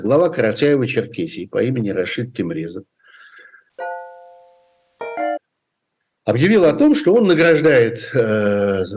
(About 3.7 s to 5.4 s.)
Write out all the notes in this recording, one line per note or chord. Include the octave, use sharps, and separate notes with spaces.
C5 F5 A5
A#4 D#5 E5 G#5
D#4 D5 F5 F#5